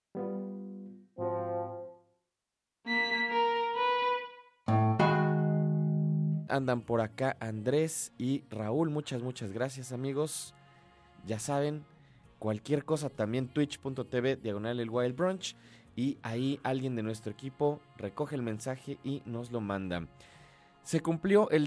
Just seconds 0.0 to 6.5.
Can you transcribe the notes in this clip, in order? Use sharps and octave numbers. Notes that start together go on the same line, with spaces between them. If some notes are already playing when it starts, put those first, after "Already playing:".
G3 B3 F4
G#2 F3 C4 F#4
A#3 B6
A#4
B4
A2
D#3 G#3 F#4 F5 B5